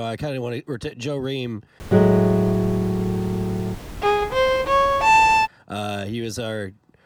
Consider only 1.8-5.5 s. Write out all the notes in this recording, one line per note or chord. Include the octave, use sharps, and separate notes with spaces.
A2 F#3 G#3 A3
G#4
C5
C#5
A5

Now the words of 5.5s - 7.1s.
Uh, he was our